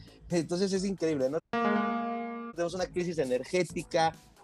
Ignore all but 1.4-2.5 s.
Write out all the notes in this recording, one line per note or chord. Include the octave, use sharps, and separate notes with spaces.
A#3
G#3
A#3